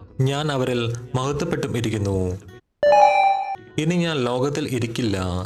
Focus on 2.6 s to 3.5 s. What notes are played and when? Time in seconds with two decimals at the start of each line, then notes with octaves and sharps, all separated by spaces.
2.83 D5
2.92 G#5
3.02 G5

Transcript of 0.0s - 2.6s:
ഞാൻ അവരിൽ മഹത്വപ്പെട്ടും ഇരിക്കുന്നു.